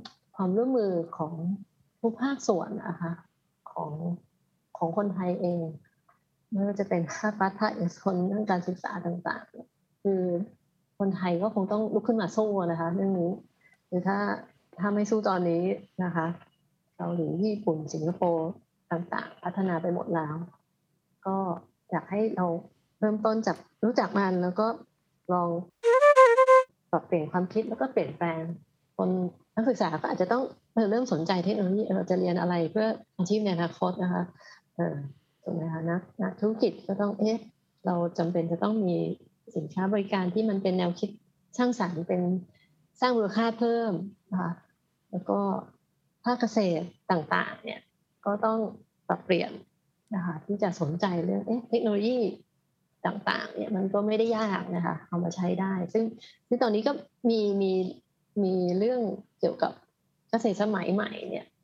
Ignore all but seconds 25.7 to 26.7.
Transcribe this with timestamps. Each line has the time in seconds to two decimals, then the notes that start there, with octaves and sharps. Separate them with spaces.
25.84 A#4
25.93 C5
26.00 D5
26.16 C5
26.26 A#4
26.36 C5
26.47 C5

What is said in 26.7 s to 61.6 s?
ปรับเปลี่ยนความคิดแล้วก็เปลี่ยนแปลงคนนักศึกษาก็อาจจะต้องเริ่มสนใจเทคโนโลยีเออจะเรียนอะไรเพื่ออาชีพในอนาคตนะคะเออถูกไหมคะนักนักธุรกิจก็ต้องเอ๊ะเราจำเป็นจะต้องมีสินค้าบริการที่มันเป็นแนวคิดสร้างสรรค์เป็นสร้างมูลค่าเพิ่มนะคะแล้วก็ภาคเกษตรต่างๆ เนี่ยก็ต้องปรับเปลี่ยนนะคะที่จะสนใจเรื่องเอ๊ะเทคโนโลยีต่างๆ เนี่ยมันก็ไม่ได้ยากนะคะเอามาใช้ได้ ซึ่งซึ่งตอนนี้ก็มีมีมีเรื่องเกี่ยวกับเกษตรสมัยใหม่เนี่ย